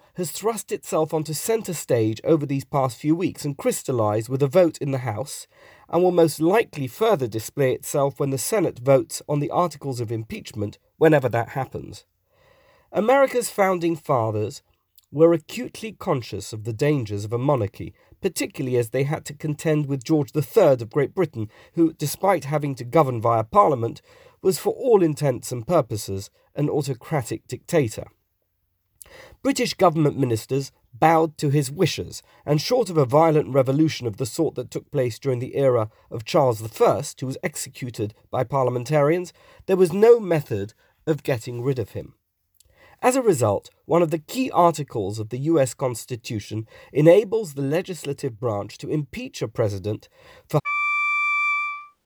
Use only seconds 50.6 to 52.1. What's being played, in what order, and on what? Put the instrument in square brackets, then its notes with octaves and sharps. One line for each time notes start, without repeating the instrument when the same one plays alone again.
[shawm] D6